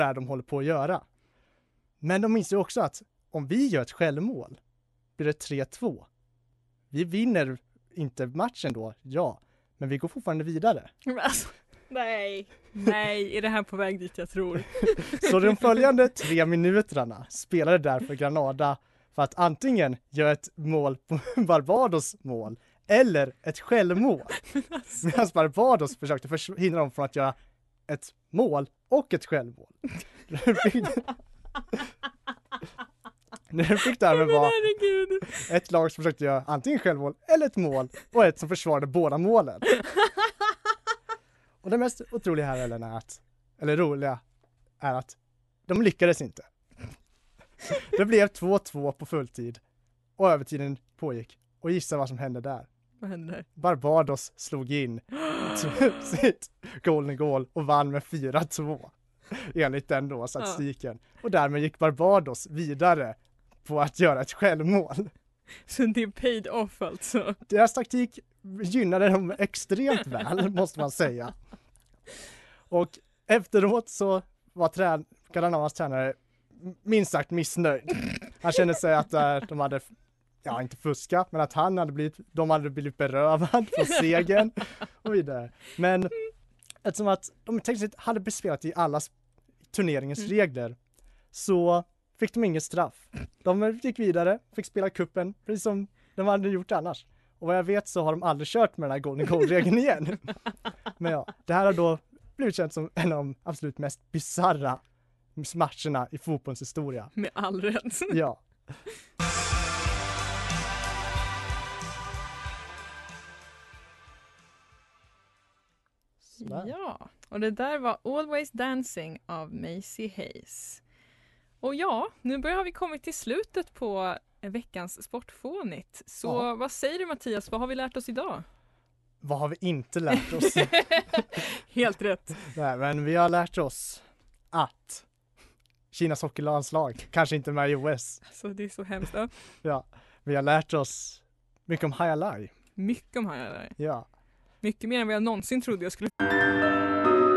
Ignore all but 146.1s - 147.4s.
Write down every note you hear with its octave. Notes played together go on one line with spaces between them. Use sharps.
G2 G6
A6
G6
D#4 E6
F#3 D#6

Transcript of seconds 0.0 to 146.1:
det är de håller på att göra. Men de inser också att om vi gör ett självmål blir det 3-2. Vi vinner inte matchen då, ja, men vi går fortfarande vidare. Alltså, nej, nej, är det här på väg dit jag tror? Så de följande tre minuterna spelade därför Granada för att antingen göra ett mål på Barbados mål eller ett självmål. Medan Barbados försökte förhindra dem från att göra ett mål och ett självmål. Det fick därmed Men vara ett lag som försökte göra antingen självmål eller ett mål och ett som försvarade båda målen. Och det mest otroliga här Ellen är att, eller roliga, är att de lyckades inte. Det blev 2-2 på fulltid och övertiden pågick. Och gissa vad som hände där? Vad händer? Barbados slog in sitt golden goal och vann med 4-2. Enligt den då statistiken. Och därmed gick Barbados vidare på att göra ett självmål. Så det är paid off alltså? Deras taktik gynnade dem extremt väl, måste man säga. Och efteråt så var trän- Granadas tränare minst sagt missnöjd. Han kände sig att eh, de hade, ja inte fuskat, men att han hade blivit, de hade blivit berövad från segern och vidare. Men eftersom att de tekniskt hade bespelat i alla turneringens Mm. regler så fick de inget straff. De gick vidare, fick spela kuppen precis som de hade gjort annars. Och vad jag vet så har de aldrig kört med den här golden goal-regeln igen. Men ja, det här har då blivit känt som en av de absolut mest bizarra matcherna i fotbollens historia. Med all rätt. Ja. Sådär. Ja, och det där var Always Dancing av Macy Hayes. Och ja, nu börjar vi kommit till slutet på veckans Sportfånigt. Så Ja. vad säger du Mattias, vad har vi lärt oss idag? Vad har vi inte lärt oss? Helt rätt. Nej, men vi har lärt oss att Kinas hockeylandslag kanske inte är med i OS. Alltså det är så hemskt. Ja. Ja, vi har lärt oss mycket om Hayalai. Mycket om här. Ja, Mycket mer än vad jag någonsin trodde jag skulle